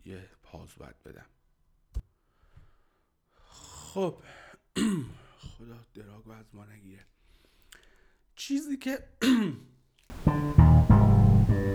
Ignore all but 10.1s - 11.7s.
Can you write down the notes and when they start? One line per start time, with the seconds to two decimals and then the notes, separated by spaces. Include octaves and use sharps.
10.27 D3
10.58 D#2 A#2 D#3
10.89 F1 G#2 G3
11.49 G2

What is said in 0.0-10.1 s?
یه پاز باید بدم. خب. خدا دراگو از ما نگیره. چیزی که